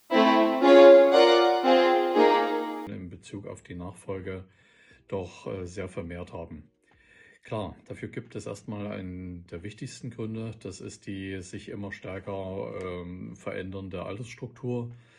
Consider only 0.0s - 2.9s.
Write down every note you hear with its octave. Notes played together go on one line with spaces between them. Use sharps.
A3 C4 E4
C#4 F4 G#4 C#5
F4 A#4 D5 F#5
C4 F4 G#4
A#3 D#4 G#4